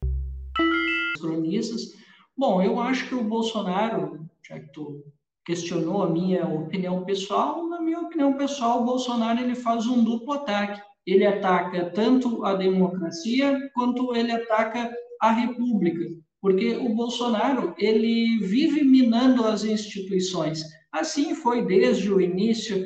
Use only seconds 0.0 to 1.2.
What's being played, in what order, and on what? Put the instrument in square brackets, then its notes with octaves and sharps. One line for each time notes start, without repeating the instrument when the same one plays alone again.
[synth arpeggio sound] C2
[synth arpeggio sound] E4 E6 [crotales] B6 F#7
[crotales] F6 C7
E7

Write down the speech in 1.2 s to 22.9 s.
Cronistas. Bom, eu acho que o Bolsonaro, já que tu questionou a minha opinião pessoal, na minha opinião pessoal, o Bolsonaro ele faz um duplo ataque. Ele ataca tanto a democracia quanto ele ataca a república, porque o Bolsonaro ele vive minando as instituições. Assim foi desde o início